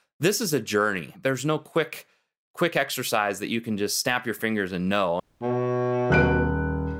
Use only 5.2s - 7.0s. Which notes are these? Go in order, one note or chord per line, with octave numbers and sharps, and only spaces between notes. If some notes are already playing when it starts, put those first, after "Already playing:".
B2
D#1 F#6 D7